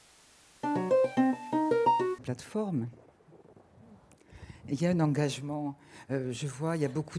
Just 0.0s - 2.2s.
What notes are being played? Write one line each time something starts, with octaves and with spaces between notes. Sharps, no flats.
D4
F#3
C5
G5
C4
A5
D#4
A#4
A#5
F#4